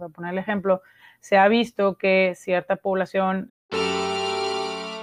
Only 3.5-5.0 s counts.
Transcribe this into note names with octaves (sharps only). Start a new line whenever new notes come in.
F#2 A3 G4 A4 B5 D6 F6 E7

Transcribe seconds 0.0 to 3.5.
a poner el ejemplo, se ha visto que cierta población